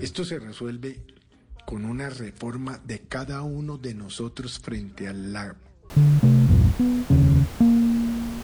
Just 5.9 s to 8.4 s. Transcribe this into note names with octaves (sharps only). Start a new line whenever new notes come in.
D3
C3 A3
A#1 E2 G2 A#2
B3
F1 D#2 C#3 C#4
A#3